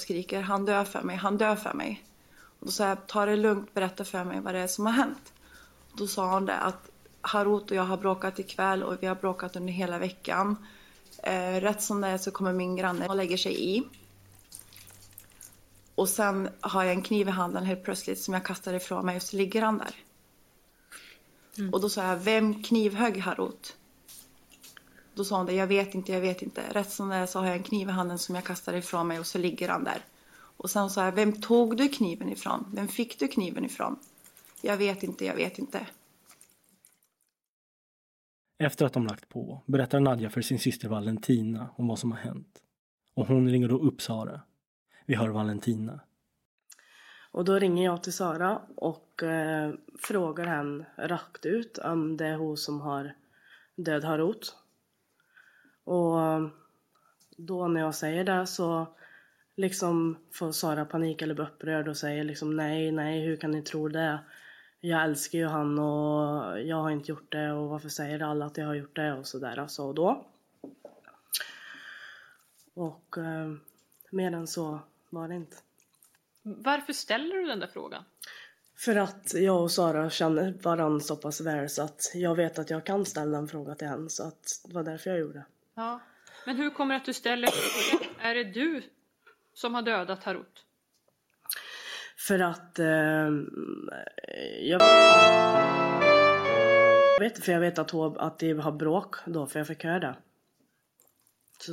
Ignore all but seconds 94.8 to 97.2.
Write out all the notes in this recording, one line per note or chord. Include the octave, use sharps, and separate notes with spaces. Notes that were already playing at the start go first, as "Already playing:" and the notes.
Already playing: A2 G3 A#3 E5
A#2 F3 A3
C#3 F3 A#3 E5
G2 D3 A3 D5
A#2 A3 C#5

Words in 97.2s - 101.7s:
vet för jag vet att, hon, att de har bråk då för jag fick höra det. Så